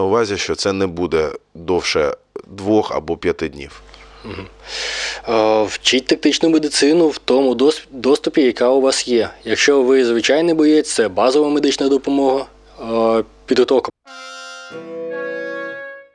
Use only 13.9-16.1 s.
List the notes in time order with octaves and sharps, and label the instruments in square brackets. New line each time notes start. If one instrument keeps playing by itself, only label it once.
[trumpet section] C4 F5
[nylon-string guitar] B2 E3 G3
[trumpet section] C#4 [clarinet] C#5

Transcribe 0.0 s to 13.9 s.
увазі, що це не буде довше двох або п'яти днів? Е, Вчіть тактичну медицину в тому доступі, яка у вас є. Якщо ви звичайний боєць, це базова медична допомога, е, підготовка